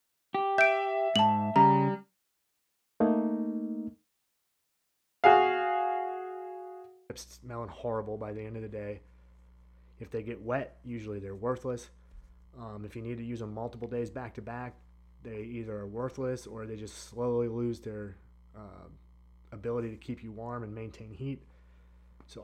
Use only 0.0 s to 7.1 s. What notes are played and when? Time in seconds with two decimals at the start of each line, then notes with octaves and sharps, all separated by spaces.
0.35 G4
0.58 E5 G6 D7
1.16 G#2 A5 F#7
1.56 C#3 G3 A#5
3.00 A3 A#3 D#4
5.24 F#4 G#4 F5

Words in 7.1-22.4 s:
up smelling horrible by the end of the day. If they get wet, usually they're worthless. Um, if you need to use them multiple days back to back, they either are worthless or they just slowly lose their uh, ability to keep you warm and maintain heat. So